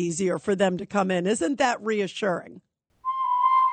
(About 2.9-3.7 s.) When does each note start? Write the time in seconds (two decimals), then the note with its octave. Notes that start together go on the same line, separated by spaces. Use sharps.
3.05 C6
3.24 B5
3.42 C6